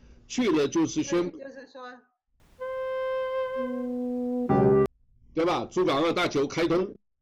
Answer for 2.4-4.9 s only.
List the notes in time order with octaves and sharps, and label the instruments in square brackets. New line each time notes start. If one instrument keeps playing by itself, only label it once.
[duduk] C5
[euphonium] B3
[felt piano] C#2 [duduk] B2 [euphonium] F#3 [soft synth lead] G4